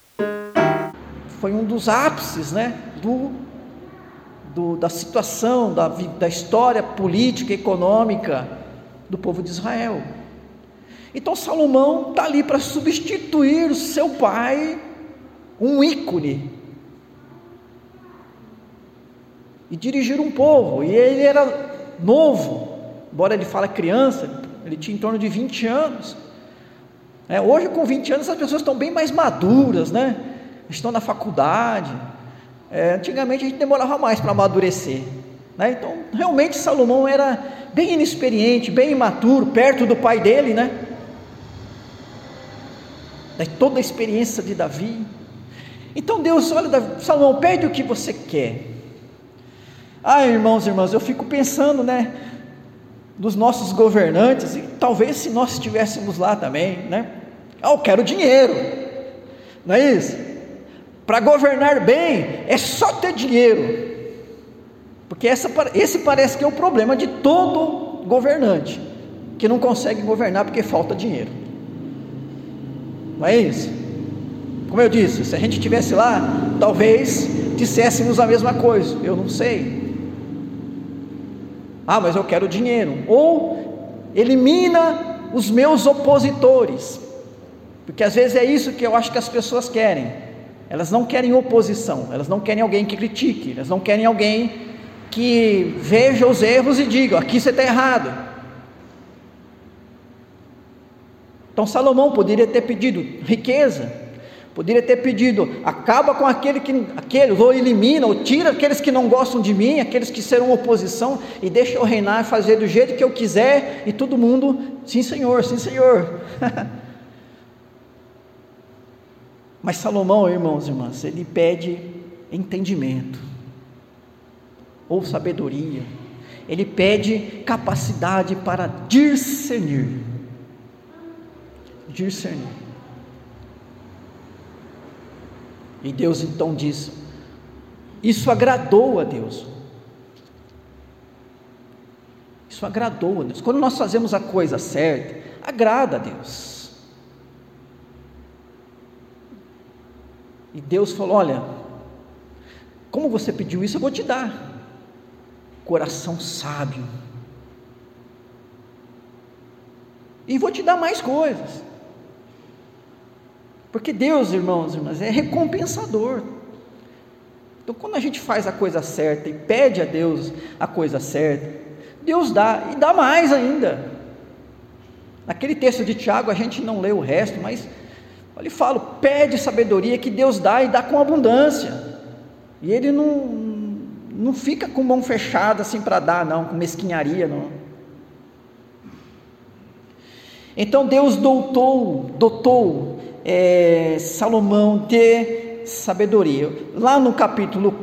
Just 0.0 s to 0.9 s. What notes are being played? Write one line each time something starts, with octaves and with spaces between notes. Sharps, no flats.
G#3
D#3 G3 E4 F#4